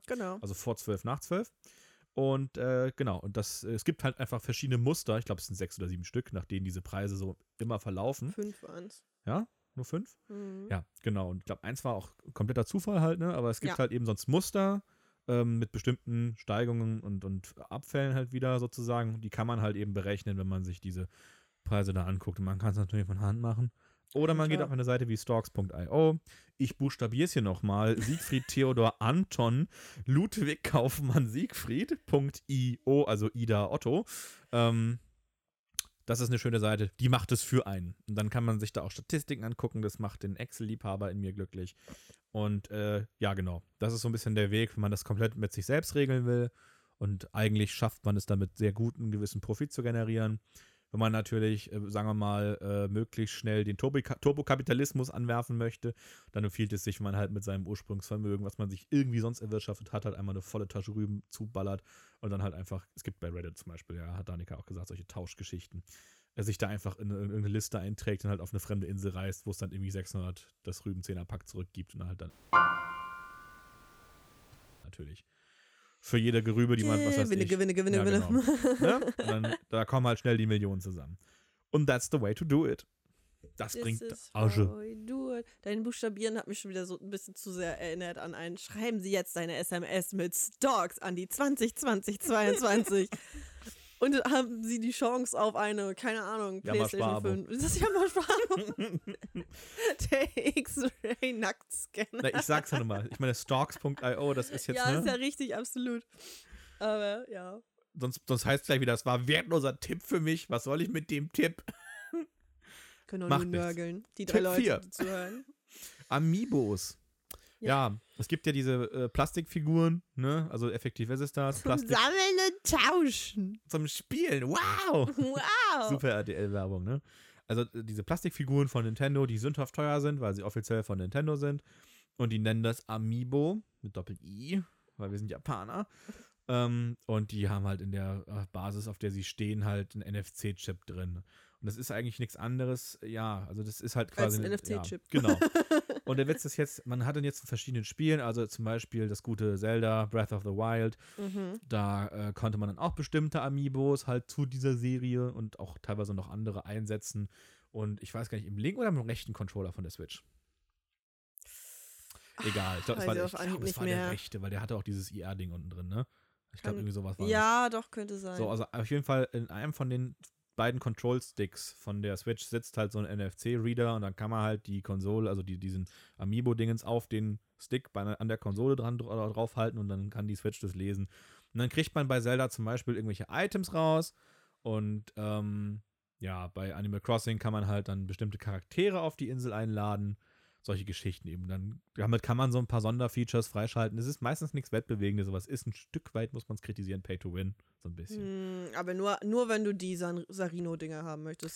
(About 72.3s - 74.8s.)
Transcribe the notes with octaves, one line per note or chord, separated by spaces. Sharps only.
C6 D6 F6 F#6